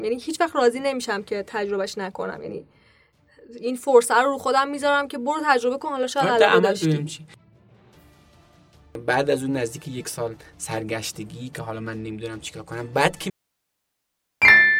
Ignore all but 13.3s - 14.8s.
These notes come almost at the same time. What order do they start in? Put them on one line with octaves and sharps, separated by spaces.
D7 C7 A6